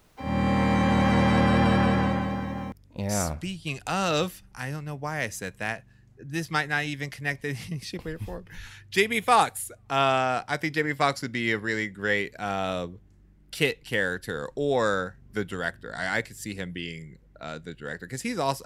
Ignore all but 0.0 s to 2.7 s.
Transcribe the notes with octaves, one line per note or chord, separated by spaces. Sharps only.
D#2 A#2 G3 C4 C#4 G5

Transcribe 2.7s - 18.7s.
yeah. Speaking of, I don't know why I said that. This might not even connect in any shape, way, or form. Jamie Foxx. Uh, I think Jamie Foxx would be a really great um, Kit character or the director. I, I could see him being uh, the director because he's also.